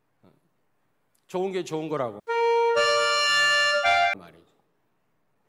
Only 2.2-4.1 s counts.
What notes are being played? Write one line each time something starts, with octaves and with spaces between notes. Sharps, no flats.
A#4
D5 F6
F5 G5